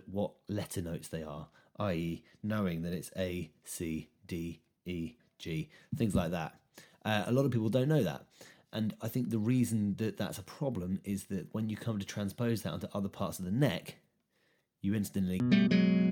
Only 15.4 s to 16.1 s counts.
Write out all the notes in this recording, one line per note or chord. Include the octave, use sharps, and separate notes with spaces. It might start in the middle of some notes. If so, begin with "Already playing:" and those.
Already playing: F#1 B2
G3 A3
F#3 G#3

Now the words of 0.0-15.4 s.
what letter notes they are, i.e., knowing that it's A, C, D, E, G, things like that. Uh, a lot of people don't know that. And I think the reason that that's a problem is that when you come to transpose that onto other parts of the neck, you instantly